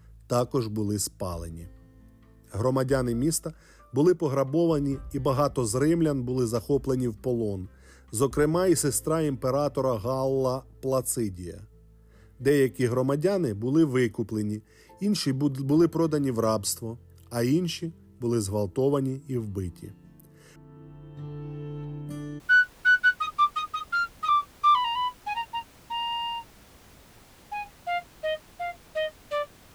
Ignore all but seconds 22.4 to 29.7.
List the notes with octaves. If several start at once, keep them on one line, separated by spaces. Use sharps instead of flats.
F#6
F#6
F#6
D#6
D6
D#6
D#6
F6
D#6
D6
D6
B5
A#5
B5
G#5
A#5
A#5
A#5
G#5
F5
D#5
F5
D#5
D5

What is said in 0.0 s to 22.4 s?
також були спалені. Громадяни міста були пограбовані, і багато з римлян були захоплені в полон, зокрема, і сестра імператора Галла Плацидія. Деякі громадяни були викуплені, інші були продані в рабство, а інші були зґвалтовані і вбиті.